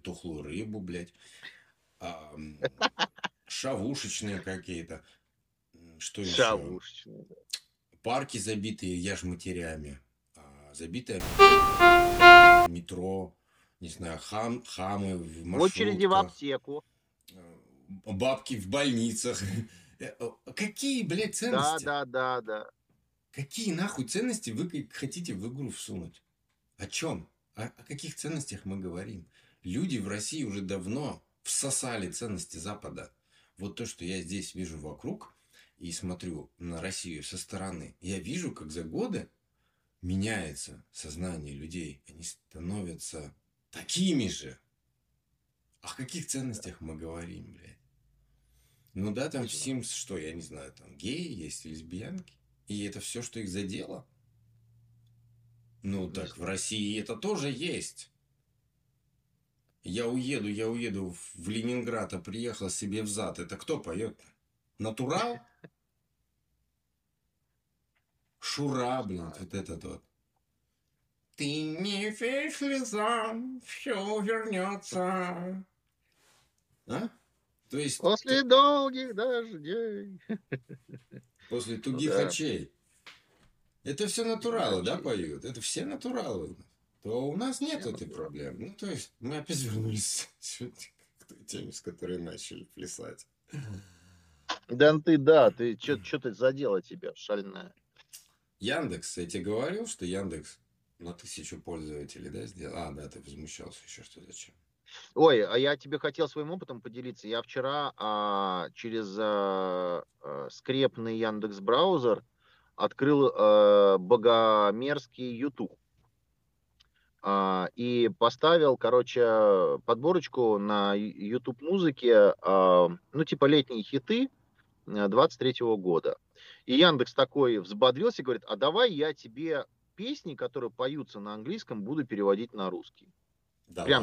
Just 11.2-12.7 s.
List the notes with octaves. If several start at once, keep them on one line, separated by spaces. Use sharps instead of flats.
G4
F4
F4